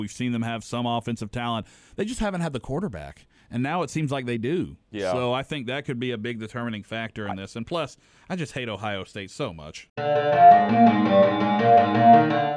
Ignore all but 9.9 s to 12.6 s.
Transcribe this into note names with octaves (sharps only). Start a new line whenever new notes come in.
D3
D3
F2 F3
G#2 G#3
A#2 A#3
G#2 G#3
G2 G3
G#2 G#3
G#2 G#3
A#2 A#3
G#2 G#3
A#2 A#3
D#2 D#3
D3